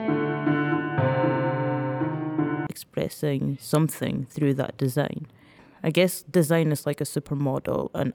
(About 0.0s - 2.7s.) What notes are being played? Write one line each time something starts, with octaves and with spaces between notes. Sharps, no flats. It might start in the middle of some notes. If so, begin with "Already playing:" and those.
Already playing: A3
D3
D3
D3
C3
D3
D#3
D3